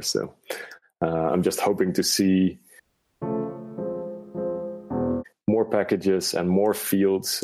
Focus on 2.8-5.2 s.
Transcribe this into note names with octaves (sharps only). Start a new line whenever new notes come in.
C#3 F3 A3
F3 G#3 C4
F3 G#3 C4
E2 B2 G#3 C4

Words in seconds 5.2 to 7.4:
more packages and more fields.